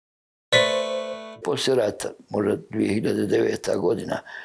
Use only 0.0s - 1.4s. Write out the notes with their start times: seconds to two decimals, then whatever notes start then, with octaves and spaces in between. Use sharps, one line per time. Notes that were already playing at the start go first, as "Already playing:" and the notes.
0.53 A3 B4 C5 D5 C#6 B6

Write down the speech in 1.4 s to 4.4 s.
poslije rata, možda 2009. godina,